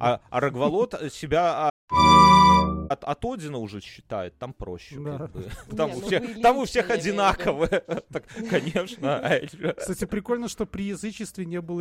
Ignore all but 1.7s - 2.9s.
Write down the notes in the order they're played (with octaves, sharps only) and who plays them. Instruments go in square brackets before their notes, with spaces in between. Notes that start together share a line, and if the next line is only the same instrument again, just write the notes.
[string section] D#2 F#3 D6 [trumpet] B5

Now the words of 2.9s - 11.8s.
от, от Одина уже считает, там проще, Да. как бы. там, Не, у ну всех, там у всех одинаковые, так, конечно, а? Кстати, прикольно, что при язычестве не было